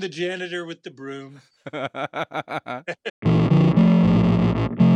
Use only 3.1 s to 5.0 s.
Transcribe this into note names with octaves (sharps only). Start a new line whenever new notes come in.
A#1 A#2 E3
D3 F3
F3 A3
A#1 A2
C3 F3 A3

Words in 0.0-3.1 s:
the janitor with the broom.